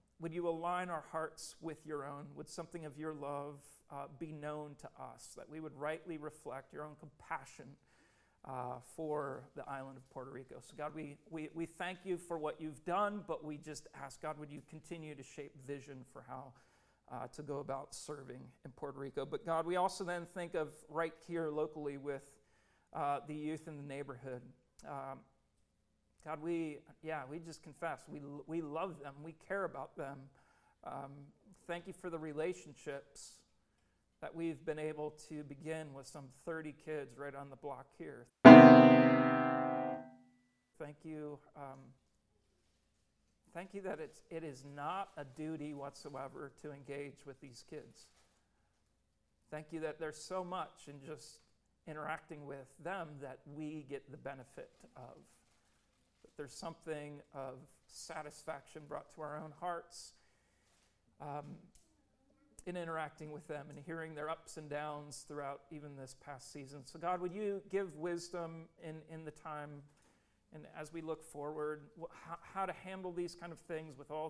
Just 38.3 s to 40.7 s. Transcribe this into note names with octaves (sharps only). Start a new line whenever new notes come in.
C3 D#3 B3 C4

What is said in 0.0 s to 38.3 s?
would you align our hearts with your own? Would something of your love uh, be known to us, that we would rightly reflect your own compassion uh, for the island of Puerto Rico? So, God, we, we, we thank you for what you've done, but we just ask, God, would you continue to shape vision for how uh, to go about serving in Puerto Rico? But, God, we also then think of right here locally with uh, the youth in the neighborhood. Um, God, we, yeah, we just confess. We, we love them. We care about them. Um, thank you for the relationships that we've been able to begin with some 30 kids right on the block here.